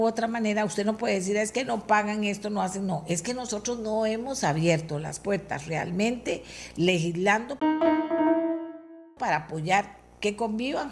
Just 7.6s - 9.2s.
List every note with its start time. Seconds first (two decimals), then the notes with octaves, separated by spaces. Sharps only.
7.61 D#4
7.81 E4
7.85 D#4
8.10 E4
8.18 D#4
8.27 E4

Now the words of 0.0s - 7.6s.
otra manera usted no puede decir es que no pagan esto, no hacen, no, es que nosotros no hemos abierto las puertas realmente legislando